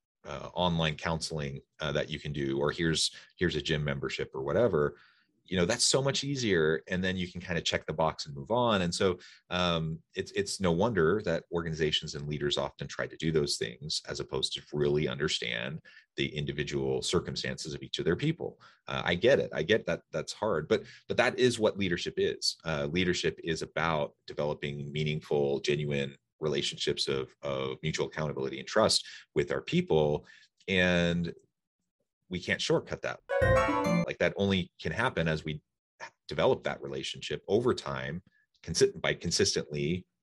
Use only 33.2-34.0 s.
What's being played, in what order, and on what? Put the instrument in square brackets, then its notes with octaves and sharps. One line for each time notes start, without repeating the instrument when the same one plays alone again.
[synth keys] B4 C#5 F#5
A#1 F#2 A#2 C5 A#6
E5 G5 A5 C#6 E6 F6
D4 B4 C#5
A2 F3 D5 D6 C7